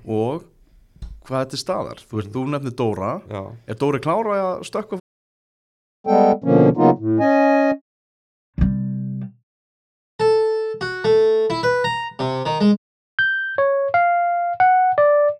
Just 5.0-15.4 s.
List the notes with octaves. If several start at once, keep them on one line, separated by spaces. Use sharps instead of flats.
G3 G#3 B3 A4 G5
B2 D3 F3 A#3 C#4
C#3 F#3 A#3 B3 D#4 F4
A2
C#4 D#5 G#5
C3 G3
A4
F#4
A3
E4
B4
A#5
C3
D#3
G#3
G6
C#5
F5
F#5
D5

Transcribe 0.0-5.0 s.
og hvað þetta er staðar Þú veist, þú nefnir Dóra já, Er Dóri klára að stökkva